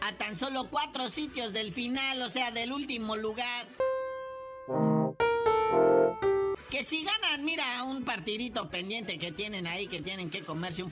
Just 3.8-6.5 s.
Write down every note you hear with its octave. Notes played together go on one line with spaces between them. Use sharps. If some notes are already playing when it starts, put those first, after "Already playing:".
Already playing: C5
C3 D#3 A3
A#4
A4
C3 F3 A3 D#4 A#4
G4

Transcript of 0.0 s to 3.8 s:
A tan solo cuatro sitios del final, o sea, del último lugar.